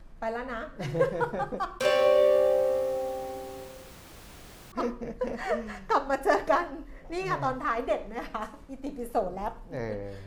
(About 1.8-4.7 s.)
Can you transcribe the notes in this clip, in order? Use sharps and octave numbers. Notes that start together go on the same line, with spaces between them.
C4 C#4 G4 D5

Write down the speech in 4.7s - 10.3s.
กลับมาเจอกันนี่ค่ะตอนท้ายเด็ดนะคะอิติปิโสแรปเออ